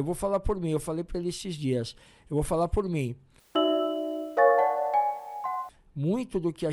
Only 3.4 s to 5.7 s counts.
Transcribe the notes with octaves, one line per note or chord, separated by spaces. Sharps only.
D#4 F#4 D5 E5 E6 F#7
A#4 C#5 F5 G#5 C#6 A6
D5 F#5 A5
G#5
F#5 C6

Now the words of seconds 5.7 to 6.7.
Muito do que a